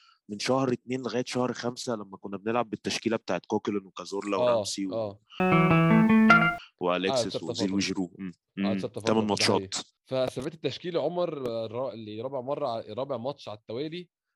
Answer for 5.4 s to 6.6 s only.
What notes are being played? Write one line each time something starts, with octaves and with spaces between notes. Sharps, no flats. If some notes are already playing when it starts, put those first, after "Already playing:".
Already playing: F#3
E3
E3
A3
A3
E3 F5
F5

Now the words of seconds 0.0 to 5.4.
من شهر اتنين لغاية شهر خمسة لما كنا بنلعب بالتشكيلة بتاعت كوكلن وكازورلا ورامسي. آه. آه،